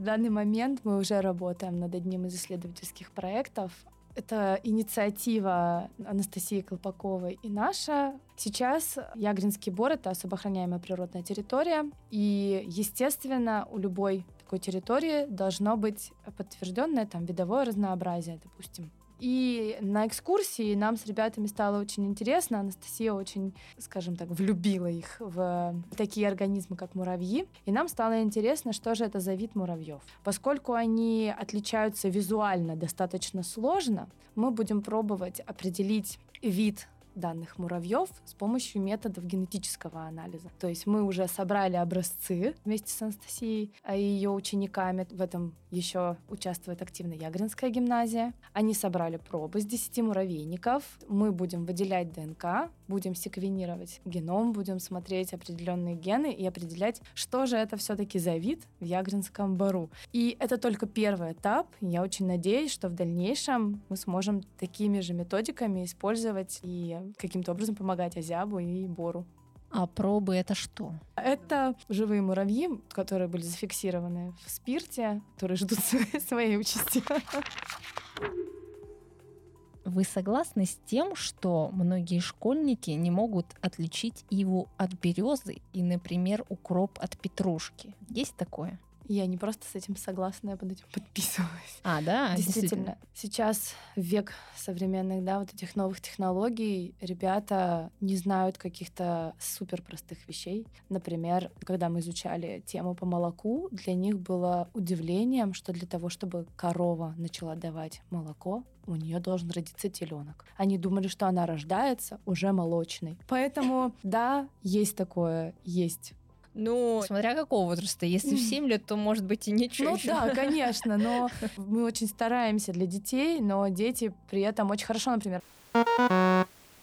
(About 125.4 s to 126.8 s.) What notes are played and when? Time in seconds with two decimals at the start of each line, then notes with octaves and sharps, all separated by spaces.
125.75 A#3
125.86 A#4
125.98 B3
126.10 F#3